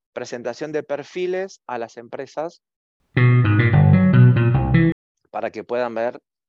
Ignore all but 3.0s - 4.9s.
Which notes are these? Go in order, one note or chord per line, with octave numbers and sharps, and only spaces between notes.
B2
G#2
A#2
G1
F#3
B2
A#2
C2
E3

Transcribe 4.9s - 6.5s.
para que puedan ver